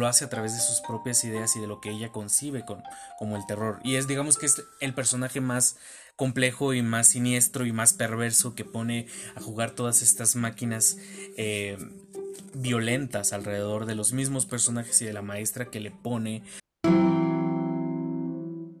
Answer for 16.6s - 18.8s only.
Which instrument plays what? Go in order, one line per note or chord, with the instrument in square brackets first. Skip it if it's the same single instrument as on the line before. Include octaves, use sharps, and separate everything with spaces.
[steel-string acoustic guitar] E3 F#3 C4 [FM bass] E4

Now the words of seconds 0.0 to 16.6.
lo hace a través de sus propias ideas y de lo que ella concibe con, como el terror. Y es, digamos que es el personaje más complejo y más siniestro y más perverso que pone a jugar todas estas máquinas eh, violentas alrededor de los mismos personajes y de la maestra que le pone